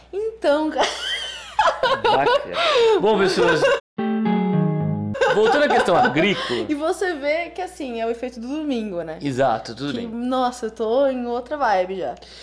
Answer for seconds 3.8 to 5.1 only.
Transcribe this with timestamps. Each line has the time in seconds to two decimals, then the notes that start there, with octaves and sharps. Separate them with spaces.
3.98 A3 G4
4.25 F#3 G#4
4.53 D#3
4.80 G#2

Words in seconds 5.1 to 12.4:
voltando à questão agrícola. E você vê que assim, é o efeito do domingo, né? Exato, tudo Que, bem. nossa, eu tô em outra vibe já.